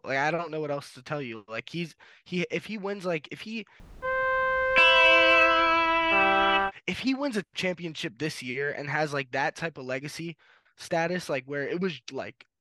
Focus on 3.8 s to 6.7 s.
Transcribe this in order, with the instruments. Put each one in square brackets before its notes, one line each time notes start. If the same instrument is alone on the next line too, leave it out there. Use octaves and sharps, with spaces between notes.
[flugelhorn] C5
[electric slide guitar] E4
[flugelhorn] G3